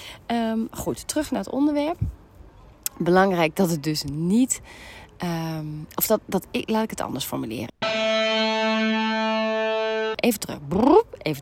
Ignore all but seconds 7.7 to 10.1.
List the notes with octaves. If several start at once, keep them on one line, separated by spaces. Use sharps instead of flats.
A3 E5